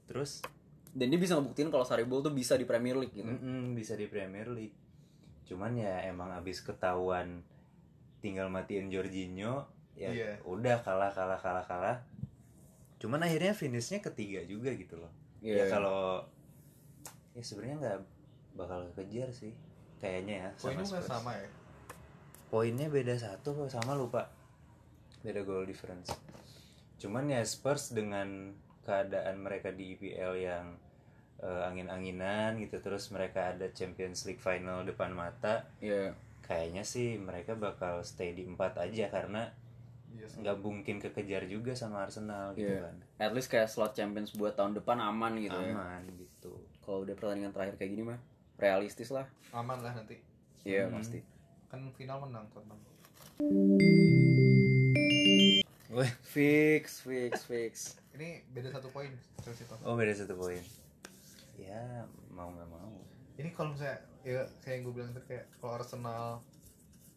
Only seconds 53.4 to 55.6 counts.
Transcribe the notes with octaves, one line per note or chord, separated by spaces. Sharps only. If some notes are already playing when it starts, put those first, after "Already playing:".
Already playing: D4
G3
E3 C7
C3
G3
C3
D4 D7
F7
G3 F7
G7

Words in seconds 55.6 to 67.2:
Fix, fix, fix. ini beda satu poin Chelsea Tottenham oh beda satu poin ya mau nggak mau ini kalau misalnya ya kayak yang gue bilang tadi kayak kalau Arsenal